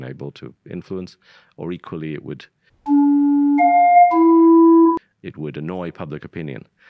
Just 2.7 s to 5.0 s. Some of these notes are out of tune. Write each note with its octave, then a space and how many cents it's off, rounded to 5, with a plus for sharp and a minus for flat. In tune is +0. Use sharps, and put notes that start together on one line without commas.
D4 -45
F5 +20
E4 +5